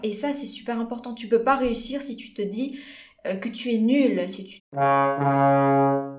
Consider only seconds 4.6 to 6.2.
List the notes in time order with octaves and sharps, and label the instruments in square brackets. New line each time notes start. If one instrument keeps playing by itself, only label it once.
[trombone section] C#3
C#3